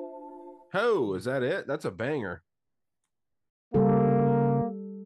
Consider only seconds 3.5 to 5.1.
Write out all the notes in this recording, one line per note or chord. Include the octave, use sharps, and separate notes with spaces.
C#3 G3 A#3 A4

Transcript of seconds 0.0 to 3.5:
Oh, is that it? That's a banger.